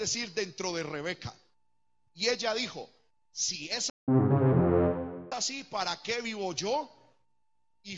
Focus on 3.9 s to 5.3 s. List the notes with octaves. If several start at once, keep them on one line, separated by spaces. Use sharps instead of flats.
C3
G#2
C#3
C3
F2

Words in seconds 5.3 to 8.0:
así, ¿para qué vivo yo? Y